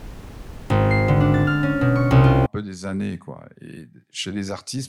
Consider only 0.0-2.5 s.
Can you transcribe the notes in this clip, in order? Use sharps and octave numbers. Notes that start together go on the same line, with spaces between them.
G#1
C7
D3
D4
A6
F6
C#4
B2
C#6
C2
F4